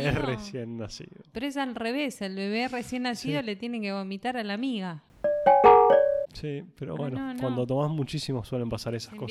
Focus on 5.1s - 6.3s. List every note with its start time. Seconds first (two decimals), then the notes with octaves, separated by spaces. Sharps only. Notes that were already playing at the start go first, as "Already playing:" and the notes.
5.24 D5
5.46 C#5 G5 G#5
5.64 G#4 A#4 F#5 G#5 A#5 D6
5.90 C#5 D5